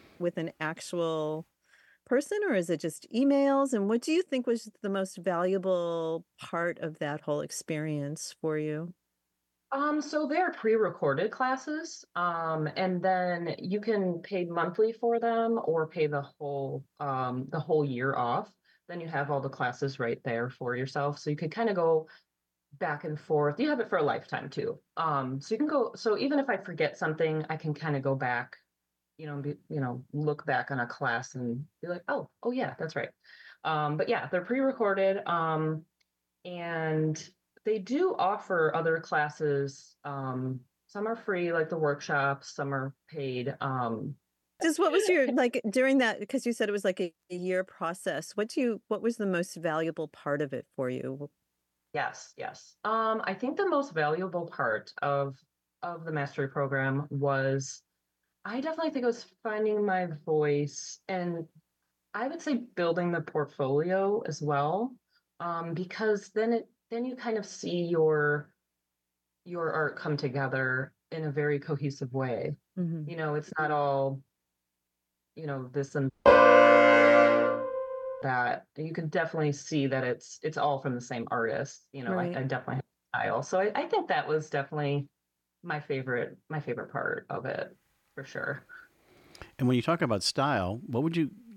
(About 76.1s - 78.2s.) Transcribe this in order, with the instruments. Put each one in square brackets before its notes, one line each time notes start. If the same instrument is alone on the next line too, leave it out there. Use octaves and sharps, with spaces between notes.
[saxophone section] A#2 D4 [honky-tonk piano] B4 C5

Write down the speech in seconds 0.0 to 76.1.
with an actual person or is it just emails and what do you think was the most valuable part of that whole experience for you? Um, so they're pre-recorded classes, um, and then you can pay monthly for them or pay the whole um, the whole year off. Then you have all the classes right there for yourself, so you could kind of go back and forth. You have it for a lifetime too. Um, so you can go. So even if I forget something, I can kind of go back, you know, be, you know, look back on a class and be like, oh, oh yeah, that's right. Um, but yeah, they're pre-recorded, um, and they do offer other classes. Um, some are free, like the workshops. Some are paid. Um, Just what was your like during that because you said it was like a, a year process. What do you what was the most valuable part of it for you? yes, yes. Um, I think the most valuable part of of the mastery program was, I definitely think it was finding my voice, and I would say building the portfolio as well, um, because then it then you kind of see your your art come together in a very cohesive way. Mhm. you know it's not all you know this and